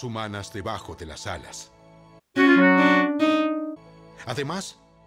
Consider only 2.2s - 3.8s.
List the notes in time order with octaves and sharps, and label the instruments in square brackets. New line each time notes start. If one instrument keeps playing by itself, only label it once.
[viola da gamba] C#4 [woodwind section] F#4
[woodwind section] F4
F#3 F#4
[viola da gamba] D4
D#4